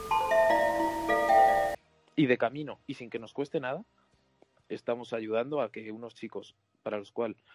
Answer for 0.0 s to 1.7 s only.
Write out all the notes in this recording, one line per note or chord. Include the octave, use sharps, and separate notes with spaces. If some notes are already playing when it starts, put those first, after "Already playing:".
Already playing: A4
A5 C6
C5
E5
E4 D5 F5
E4
A4 D5 F5
E5 G5
C5
D5 F5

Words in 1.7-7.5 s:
y de camino y sin que nos cueste nada, estamos ayudando a que unos chicos para los cual